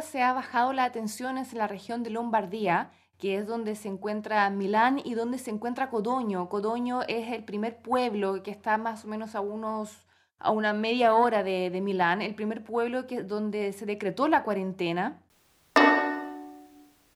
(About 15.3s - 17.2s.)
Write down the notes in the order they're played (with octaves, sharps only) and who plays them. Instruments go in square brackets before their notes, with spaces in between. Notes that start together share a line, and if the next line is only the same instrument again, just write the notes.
[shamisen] D4 F#4